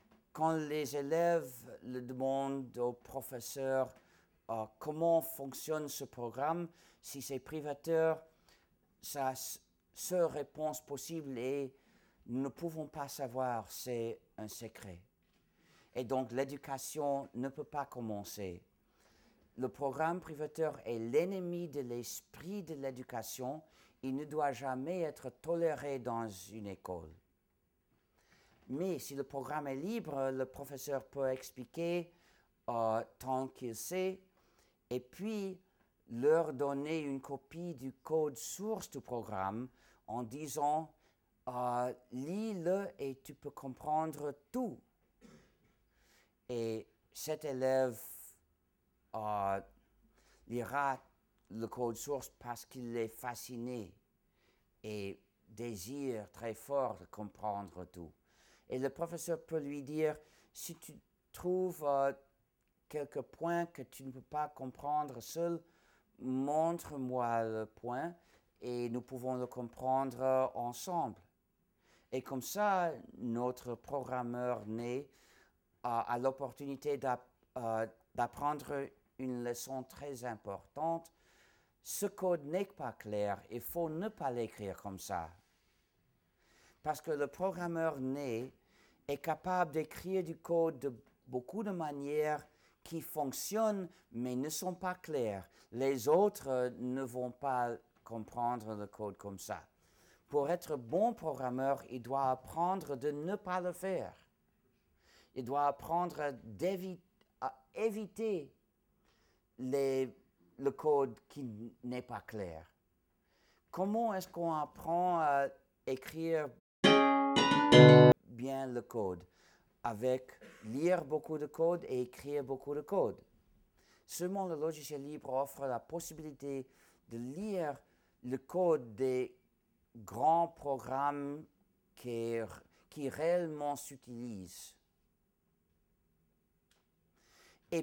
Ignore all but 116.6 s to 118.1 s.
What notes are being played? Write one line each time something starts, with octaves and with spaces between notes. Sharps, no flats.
C#4 G#4 D#5 G5
B4 A#5
D4
B2 D3 C6
F#5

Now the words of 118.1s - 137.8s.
bien le code? Avec lire beaucoup de code et écrire beaucoup de code. Seulement le logiciel libre offre la possibilité de lire le code des grands programmes qui, réellement s'utilisent. Et